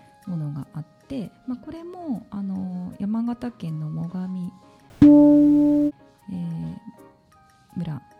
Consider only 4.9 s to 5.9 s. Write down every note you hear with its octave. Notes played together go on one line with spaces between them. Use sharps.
D4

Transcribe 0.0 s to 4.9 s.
ものがあって、まあ、これもあの山形県の最上、